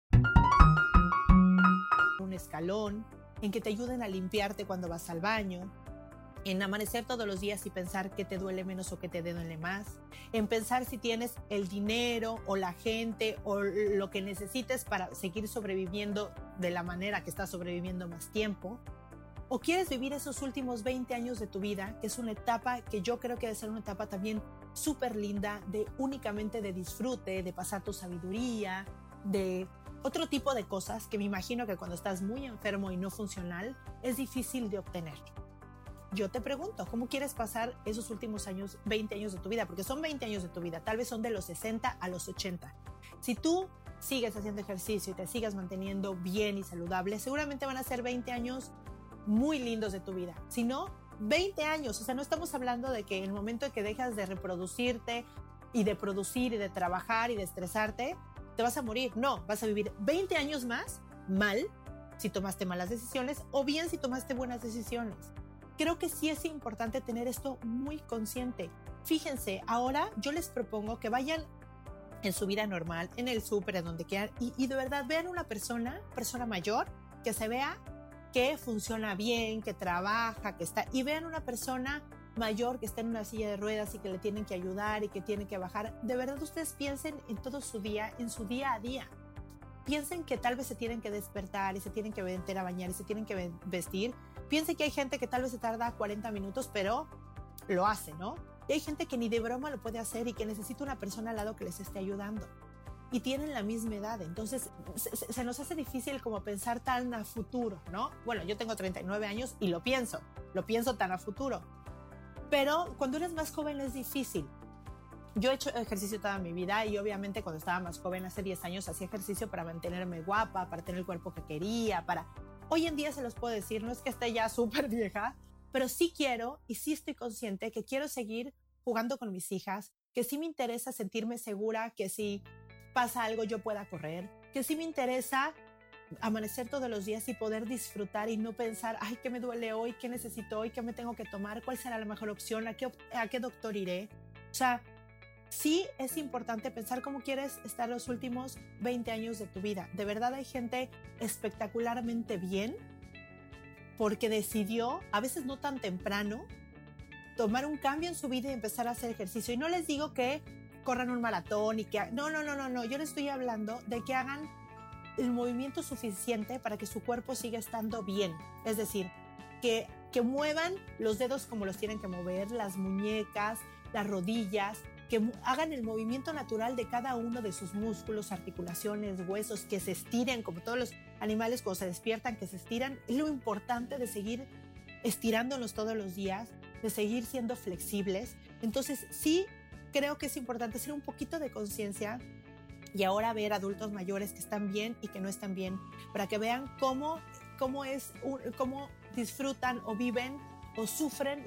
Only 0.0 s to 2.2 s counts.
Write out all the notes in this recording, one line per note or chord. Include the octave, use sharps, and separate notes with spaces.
B2
F6
C#3 A#5
B5
C#6
D#3 D#6
F6
F3 D#6
C#6
F#3 C#6
F6
D#6
D#6
F6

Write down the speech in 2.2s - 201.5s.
un escalón, en que te ayuden a limpiarte cuando vas al baño, en amanecer todos los días y pensar que te duele menos o que te duele más, en pensar si tienes el dinero o la gente o lo que necesites para seguir sobreviviendo de la manera que estás sobreviviendo más tiempo, o quieres vivir esos últimos 20 años de tu vida, que es una etapa que yo creo que debe ser una etapa también súper linda, de únicamente de disfrute, de pasar tu sabiduría, de otro tipo de cosas que me imagino que cuando estás muy enfermo y no funcional es difícil de obtener yo te pregunto, ¿cómo quieres pasar esos últimos años, 20 años de tu vida? Porque son 20 años de tu vida, tal vez son de los 60 a los 80. Si tú sigues haciendo ejercicio y te sigas manteniendo bien y saludable, seguramente van a ser 20 años muy lindos de tu vida. Si no, 20 años, o sea, no estamos hablando de que el momento en que dejas de reproducirte y de producir y de trabajar y de estresarte, te vas a morir. No, vas a vivir 20 años más mal si tomaste malas decisiones o bien si tomaste buenas decisiones creo que sí es importante tener esto muy consciente. Fíjense, ahora yo les propongo que vayan en su vida normal, en el súper, en donde quieran, y, de verdad vean una persona, persona mayor, que se vea que funciona bien, que trabaja, que está, y vean una persona mayor que está en una silla de ruedas y que le tienen que ayudar y que tiene que bajar. De verdad ustedes piensen en todo su día, en su día a día. Piensen que tal vez se tienen que despertar y se tienen que meter a bañar y se tienen que vestir Piense que hay gente que tal vez se tarda 40 minutos, pero lo hace, ¿no? Y hay gente que ni de broma lo puede hacer y que necesita una persona al lado que les esté ayudando. Y tienen la misma edad, entonces se, nos hace difícil como pensar tan a futuro, ¿no? Bueno, yo tengo 39 años y lo pienso, lo pienso tan a futuro. Pero cuando eres más joven es difícil. Yo he hecho ejercicio toda mi vida y obviamente cuando estaba más joven, hace 10 años, hacía ejercicio para mantenerme guapa, para tener el cuerpo que quería, para Hoy en día se los puedo decir, no es que esté ya súper vieja, pero sí quiero y sí estoy consciente que quiero seguir jugando con mis hijas, que sí me interesa sentirme segura, que si pasa algo yo pueda correr, que sí me interesa amanecer todos los días y poder disfrutar y no pensar, ay, ¿qué me duele hoy? ¿Qué necesito hoy? ¿Qué me tengo que tomar? ¿Cuál será la mejor opción? ¿A qué, a qué doctor iré? O sea, sí es importante pensar cómo quieres estar los últimos 20 años de tu vida. De verdad hay gente espectacularmente bien porque decidió, a veces no tan temprano, tomar un cambio en su vida y empezar a hacer ejercicio. Y no les digo que corran un maratón y que... No, no, no, no, no. Yo les estoy hablando de que hagan el movimiento suficiente para que su cuerpo siga estando bien. Es decir, que, que muevan los dedos como los tienen que mover, las muñecas, las rodillas, que hagan el movimiento natural de cada uno de sus músculos, articulaciones, huesos, que se estiren, como todos los animales cuando se despiertan, que se estiran. Es lo importante de seguir estirándonos todos los días, de seguir siendo flexibles. Entonces, sí creo que es importante hacer un poquito de conciencia y ahora ver adultos mayores que están bien y que no están bien, para que vean cómo, cómo, es, cómo disfrutan o viven o sufren